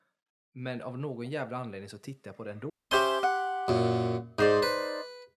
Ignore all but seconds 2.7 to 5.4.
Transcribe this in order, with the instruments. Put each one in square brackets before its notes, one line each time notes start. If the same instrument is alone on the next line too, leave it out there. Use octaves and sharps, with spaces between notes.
[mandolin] C#4 C5 E5 [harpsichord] G4 C6
[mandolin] F#5
[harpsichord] F#2 A#2
[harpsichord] G#2 [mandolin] D#4 C5 D5
[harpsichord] B4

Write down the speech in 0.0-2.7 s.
Men av någon jävla anledning så tittar jag på den då.